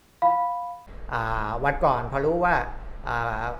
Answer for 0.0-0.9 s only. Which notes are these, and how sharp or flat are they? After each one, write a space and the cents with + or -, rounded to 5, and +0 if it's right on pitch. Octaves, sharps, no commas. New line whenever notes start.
F5 +10 B5 +0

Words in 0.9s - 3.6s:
อ่าวันก่อนพอรู้ว่าอ่า